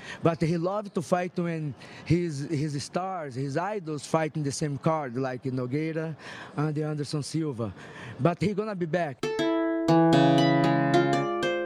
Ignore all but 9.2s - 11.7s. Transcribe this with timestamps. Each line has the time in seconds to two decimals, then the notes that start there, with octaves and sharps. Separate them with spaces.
9.23 A4
9.39 E4
9.88 E3
10.13 C#3
10.38 B5
10.64 G#3
10.94 F4
11.13 D5
11.43 C5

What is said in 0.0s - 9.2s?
But he loves to fight when his his stars, his idols fight in the same card, like Nogueira and Anderson Silva. But he's gonna be back.